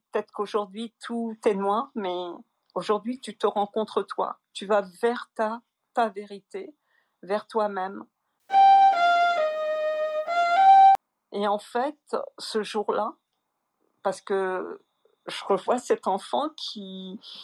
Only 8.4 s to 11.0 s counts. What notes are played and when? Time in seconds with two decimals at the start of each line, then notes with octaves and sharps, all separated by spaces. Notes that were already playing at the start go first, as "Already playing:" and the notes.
8.51 G5
8.95 F5
9.40 D#5
10.28 F5
10.56 G5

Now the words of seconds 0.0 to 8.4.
Peut-être qu'aujourd'hui tout est noir, mais aujourd'hui tu te rencontres toi. Tu vas vers ta vérité, vers toi-même.